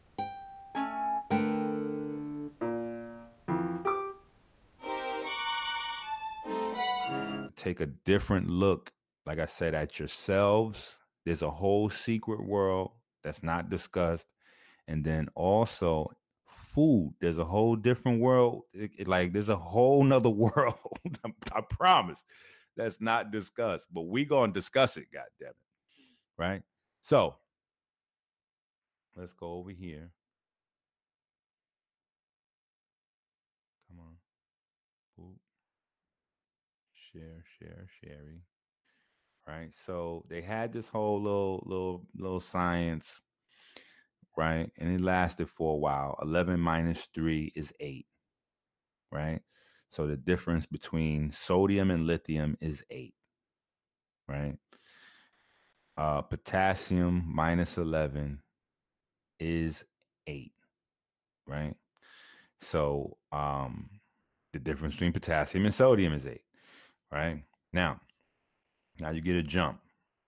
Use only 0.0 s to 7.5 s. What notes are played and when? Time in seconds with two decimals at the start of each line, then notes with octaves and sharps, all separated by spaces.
0.18 G5
0.75 A3 C#4 G#5
1.30 D3 A3 A#4 B4 G5
2.61 A#2
3.48 F2 E3
3.85 G4 D6
4.83 C4 D#4 G4 A#4 C5
5.24 A#5 C#6 D6 F#6
6.03 A5
6.45 G3 A3 C4 D#4 A4
6.75 B4 F#5 B5
7.05 G#2 C#3 E3 F6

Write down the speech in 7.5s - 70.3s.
take a different look like i said at yourselves. There's a whole secret world that's not discussed. And then also food. There's a whole different world. It, it, like there's a whole nother world. I promise. That's not discussed, but we gonna discuss it. God damn it! Right. So let's go over here. Come on. Boop. Share, share, sharing. Right. So they had this whole little little little science right? And it lasted for a while. 11 minus 3 is 8, right? So the difference between sodium and lithium is 8, right? Uh, potassium minus 11 is 8, right? So um, the difference between potassium and sodium is 8, right? Now, now you get a jump.